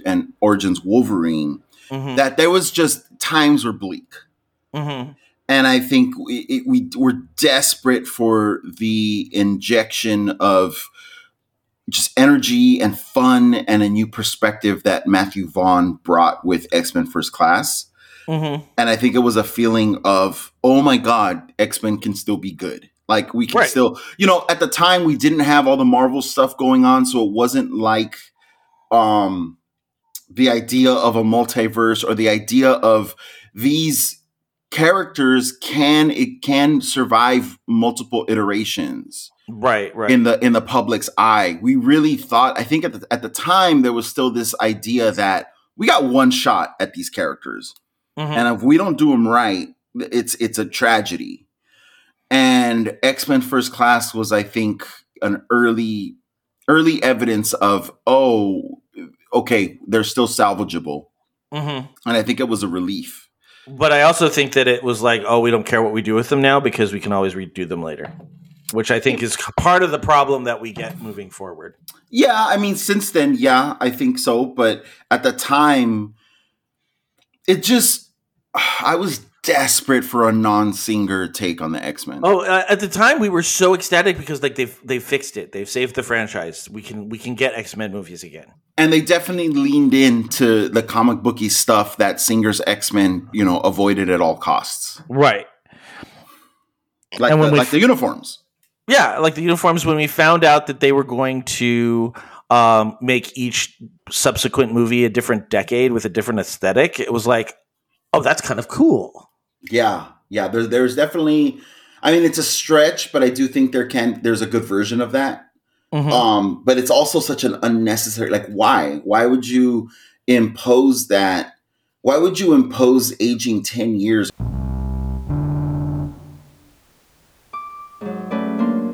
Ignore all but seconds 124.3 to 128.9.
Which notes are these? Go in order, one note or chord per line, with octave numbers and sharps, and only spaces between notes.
A#1 F2
C2
F1 D3
D6
G#2 F#3
A3 C#4 B4 D5
A#3 D4 C6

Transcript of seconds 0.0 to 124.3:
and Origins Wolverine hmm that there was just times were bleak, hmm and I think we, it, we were desperate for the injection of just energy and fun and a new perspective that Matthew Vaughn brought with X Men First Class. Hmm and I think it was a feeling of, oh my god, X Men can still be good. Like we can Right. still, you know, at the time we didn't have all the Marvel stuff going on, so it wasn't like um the idea of a multiverse or the idea of these characters can it can survive multiple iterations Right. Right. in the in the public's eye. We really thought. I think at the at the time there was still this idea that we got one shot at these characters, Mhm. and if we don't do them right, it's it's a tragedy. And X Men First Class was, I think, an early early evidence of oh, okay, they're still salvageable, Mhm. and I think it was a relief. But I also think that it was like, oh, we don't care what we do with them now because we can always redo them later, which I think is part of the problem that we get moving forward. Yeah, I mean, since then, yeah, I think so. But at the time, it just, I was desperate for a non-singer take on the X Men. Oh, uh, at the time we were so ecstatic because like they've they fixed it. They've saved the franchise. We can we can get X Men movies again. And they definitely leaned into the comic booky stuff that Singer's X Men, you know, avoided at all costs, Right. like And when the, like the uniforms. Yeah, like the uniforms when we found out that they were going to um, make each subsequent movie a different decade with a different aesthetic, it was like, oh, that's kind of cool. Yeah, yeah. There's there's definitely. I mean, it's a stretch, but I do think there can there's a good version of that. Mhm. Um, but it's also such an unnecessary. Like, why? Why would you impose that? Why would you impose aging ten years